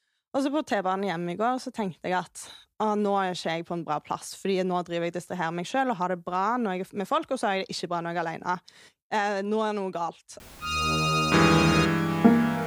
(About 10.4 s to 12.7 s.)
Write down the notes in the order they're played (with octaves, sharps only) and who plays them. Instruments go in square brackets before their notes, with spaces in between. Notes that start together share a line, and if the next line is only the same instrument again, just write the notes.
[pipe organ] D#2 D#6 F6
[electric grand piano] G2 E3 G#3
[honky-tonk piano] A#3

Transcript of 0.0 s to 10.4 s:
Og så på T-banen hjemme i går så tenkte jeg at å, nå er ikke jeg på en bra plass, fordi nå driver jeg distraherer meg sjøl og har det bra når jeg er med folk, og så er jeg det ikke bra når jeg er alene. Eh, nå er noe galt.